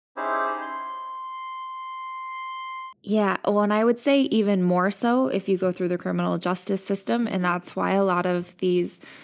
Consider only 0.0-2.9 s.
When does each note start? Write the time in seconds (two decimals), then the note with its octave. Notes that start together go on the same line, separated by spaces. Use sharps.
0.17 C#4 D#4 E4 G4 G#4 C5
0.62 C6